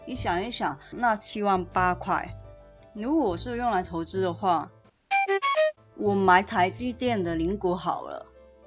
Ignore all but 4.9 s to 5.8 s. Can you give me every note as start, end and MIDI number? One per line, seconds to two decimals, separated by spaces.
5.11 5.24 79
5.28 5.37 67
5.42 5.54 85
5.56 5.68 75